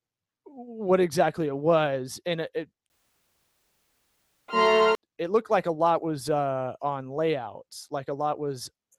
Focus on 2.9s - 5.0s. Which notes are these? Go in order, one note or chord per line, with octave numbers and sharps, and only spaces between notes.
F#3 A3 A#5 C6 F6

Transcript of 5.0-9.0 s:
it looked like a lot was uh, on layouts, like a lot was